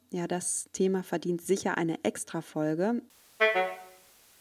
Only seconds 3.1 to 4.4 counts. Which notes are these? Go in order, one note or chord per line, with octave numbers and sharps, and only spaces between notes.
A3
F#3